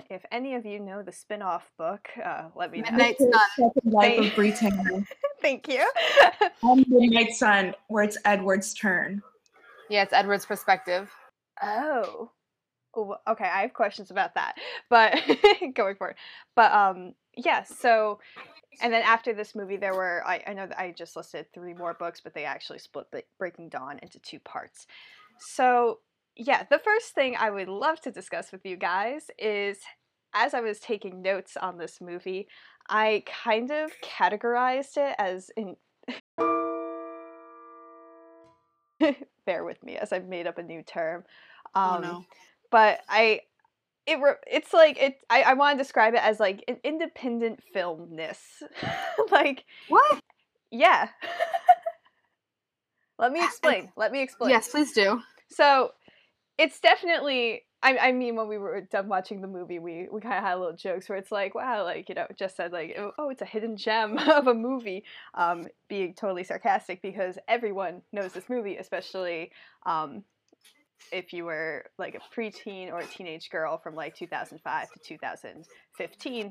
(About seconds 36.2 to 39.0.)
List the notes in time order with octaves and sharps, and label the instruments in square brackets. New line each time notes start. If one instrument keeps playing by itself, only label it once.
[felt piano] E4 A#4 D6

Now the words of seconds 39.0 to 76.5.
bear with me as I've made up a new term. Um, oh no. But I it it's like it I, I want to describe it as like an independent filmness. Like what? yeah. Let me explain let me explain. Yes please do. So it's definitely I, I mean when we were done watching the movie we, we kind of had little jokes where it's like wow like you know just said like oh, oh it's a hidden gem of a movie. Um, being totally sarcastic because everyone knows this movie especially um, if you were like a preteen or a teenage girl from like 2005 to 2015,